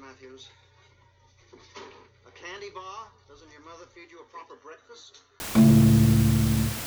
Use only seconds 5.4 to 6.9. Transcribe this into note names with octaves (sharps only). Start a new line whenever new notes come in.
C#2 A2